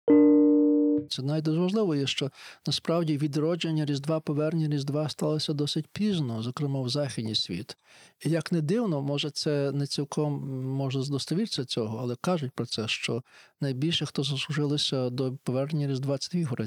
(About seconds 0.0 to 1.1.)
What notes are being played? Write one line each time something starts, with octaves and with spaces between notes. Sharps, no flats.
D4 A#4